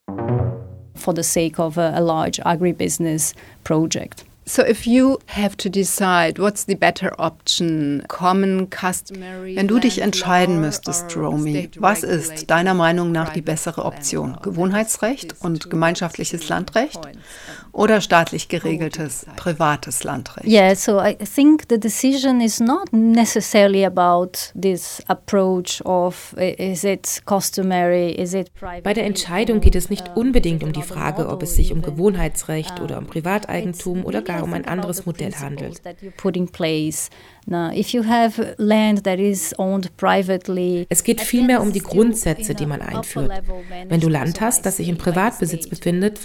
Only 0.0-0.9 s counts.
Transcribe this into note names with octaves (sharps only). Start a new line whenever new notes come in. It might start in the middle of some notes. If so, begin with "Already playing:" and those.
G2
A#2
B2
F#2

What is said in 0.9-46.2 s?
for the sake of a, a large agribusiness project. So if you have to decide what's the better option, common customary Wenn du dich entscheiden müsstest, Romy, was ist deiner Meinung nach die bessere Option? Gewohnheitsrecht und gemeinschaftliches Landrecht oder staatlich geregeltes privates Landrecht? Yeah, so I think the decision is not necessarily about this approach of is it customary, is it private. Bei der Entscheidung geht es nicht unbedingt um die Frage, ob es sich um Gewohnheitsrecht oder um Privateigentum oder gar um ein anderes Modell handelt. Es geht vielmehr um die Grundsätze, die man einführt. Wenn du Land hast, das sich in Privatbesitz befindet,